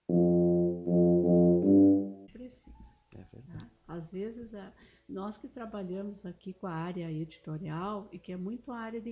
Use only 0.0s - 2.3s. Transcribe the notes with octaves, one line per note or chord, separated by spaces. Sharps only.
F2
F2
F2
G2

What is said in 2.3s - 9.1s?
precisa. É verdade. Tá? Às vezes, nós que trabalhamos aqui com a área editorial e que é muito a área de